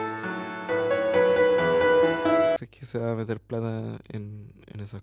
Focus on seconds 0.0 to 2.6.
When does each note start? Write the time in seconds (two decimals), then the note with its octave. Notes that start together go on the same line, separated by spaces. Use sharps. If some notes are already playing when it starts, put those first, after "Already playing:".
Already playing: A2 A4
0.23 F#3
0.69 A2 B4
0.91 C#5
1.14 F#3 B4
1.36 B4
1.58 E2 B4
1.81 B4
2.03 E3
2.25 E4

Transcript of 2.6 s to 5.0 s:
si es que se va a meter plata en, en esas